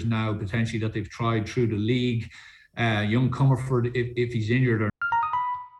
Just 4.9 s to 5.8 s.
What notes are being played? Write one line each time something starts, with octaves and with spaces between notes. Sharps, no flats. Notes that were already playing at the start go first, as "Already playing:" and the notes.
F6
A#5
D#6
B5